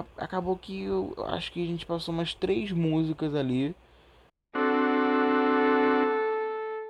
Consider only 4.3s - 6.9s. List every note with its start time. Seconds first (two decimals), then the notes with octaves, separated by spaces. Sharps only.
4.55 C4 D4 F#4 A4